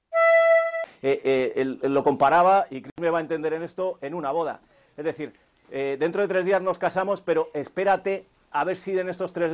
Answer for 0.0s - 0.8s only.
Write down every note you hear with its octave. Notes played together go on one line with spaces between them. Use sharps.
E5